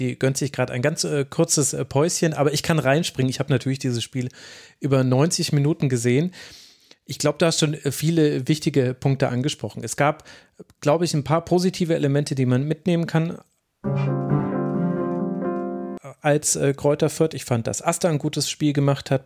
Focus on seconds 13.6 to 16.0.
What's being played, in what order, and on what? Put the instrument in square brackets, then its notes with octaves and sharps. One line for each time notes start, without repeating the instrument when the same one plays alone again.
[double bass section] C#3 [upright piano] G3
[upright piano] C4 F4
[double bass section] D3 [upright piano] G3
[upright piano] C4 F4
[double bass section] F3 [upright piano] G3
[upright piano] C4 F4
G3
C4 F4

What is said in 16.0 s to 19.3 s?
als äh, Kräuter. Ich fand, dass Asta ein gutes Spiel gemacht hat.